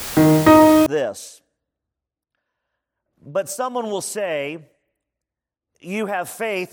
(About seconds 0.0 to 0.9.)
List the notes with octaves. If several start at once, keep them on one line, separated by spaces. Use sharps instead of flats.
D#3
D#4